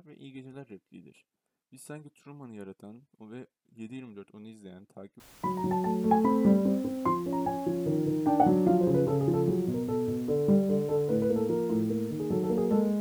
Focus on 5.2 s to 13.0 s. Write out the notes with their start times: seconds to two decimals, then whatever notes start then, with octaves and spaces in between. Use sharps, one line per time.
5.44 F#3 B5
5.57 A#5
5.64 F#3
5.71 A5
5.84 A3 A5
6.04 A3
6.11 G#5
6.24 C4 B5
6.45 G3
6.65 C4
6.85 C4
7.05 F3 C6
7.26 C#4
7.32 A#5
7.46 C#4 G#5
7.66 F3
7.86 D#3
8.06 D#3
8.26 D4 G5
8.40 F#5
8.46 F#3
8.66 F3 F5
8.81 C5
8.87 C#3
8.94 B4
9.07 C#3 A4
9.21 G#4
9.28 F3
9.33 A4
9.47 F#3 G#4
9.67 B2
9.74 A#4
9.88 B2 A4
10.08 B2
10.28 D3
10.48 G3
10.69 D3
10.89 D3 A4
11.09 A2 B4
11.22 B4
11.30 A#3
11.36 A4
11.49 F3 A#4
11.69 A2
11.90 A#3
12.10 D#3
12.20 G#4
12.30 F#3 A4
12.43 A4
12.50 A#3
12.58 G#4
12.71 G#3 A4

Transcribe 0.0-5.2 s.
ve iyi geceler repliğidir. Biz sanki Truman'ı yaratan ve 7-24 onu izleyen, takip